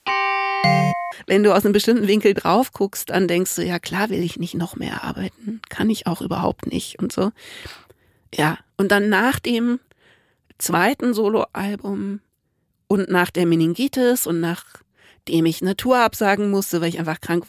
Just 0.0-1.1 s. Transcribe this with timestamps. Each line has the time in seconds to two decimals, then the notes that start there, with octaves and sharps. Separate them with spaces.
0.08 G4 C6 A#6 C#7
0.64 D3 F#3 F5